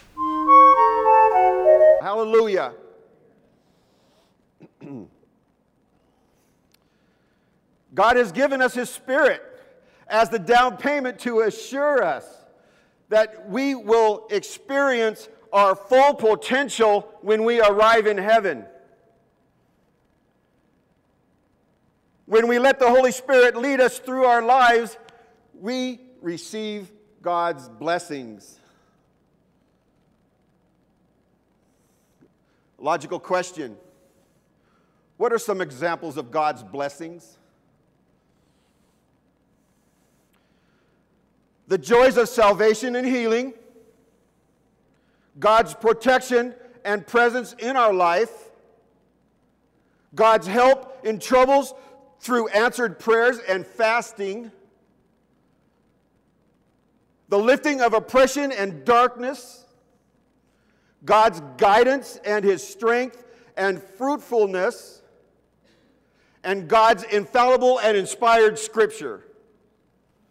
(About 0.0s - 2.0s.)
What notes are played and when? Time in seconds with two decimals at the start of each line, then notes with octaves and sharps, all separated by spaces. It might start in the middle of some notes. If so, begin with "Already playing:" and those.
0.17 D#4 C6
0.46 C5 C#6
0.76 A4 A#5
1.04 C5 A5
1.29 A5
1.34 F#4 F#5
1.64 C#5 D#5
1.78 D#5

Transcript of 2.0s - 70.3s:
Hallelujah. God has given us His Spirit as the down payment to assure us that we will experience our full potential when we arrive in heaven. When we let the Holy Spirit lead us through our lives, we receive God's blessings. Logical question What are some examples of God's blessings? the joys of salvation and healing, God's protection and presence in our life, God's help in troubles through answered prayers and fasting, the lifting of oppression and darkness, God's guidance and His strength and fruitfulness, and God's infallible and inspired Scripture,